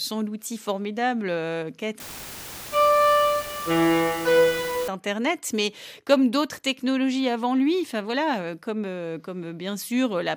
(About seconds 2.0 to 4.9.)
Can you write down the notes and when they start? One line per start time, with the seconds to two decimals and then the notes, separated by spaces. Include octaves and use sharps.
2.73 D5
3.67 E3
4.26 B4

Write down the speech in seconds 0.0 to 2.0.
sans l'outil formidable euh, qu'est